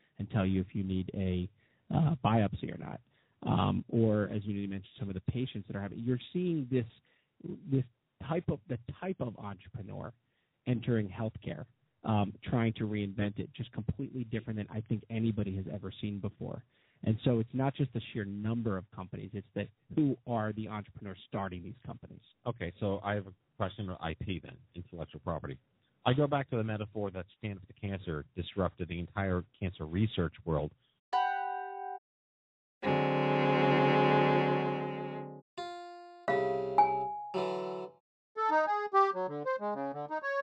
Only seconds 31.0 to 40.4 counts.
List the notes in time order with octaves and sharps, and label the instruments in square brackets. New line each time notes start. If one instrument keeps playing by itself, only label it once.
[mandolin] G4 F#5 B5
[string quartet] D3 F#3 G#3 C4
[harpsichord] F4
[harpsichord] C2 C#3 [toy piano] F5
[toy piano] G#5
[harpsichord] D3 E3 F#3
[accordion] A4
D#4
G#4
G4
F#3
D3
C5
G#3
C#3
D3
D#4
C#5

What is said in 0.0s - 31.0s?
and tell you if you need a uh, biopsy or not um, or as you mentioned, some of the patients that are having. You're seeing this this type of the type of entrepreneur entering healthcare, um, trying to reinvent it, just completely different than I think anybody has ever seen before. And so it's not just the sheer number of companies; it's that who are the entrepreneurs starting these companies. Okay, so I have a question on IP then, intellectual property. I go back to the metaphor that to Cancer disrupted the entire cancer research world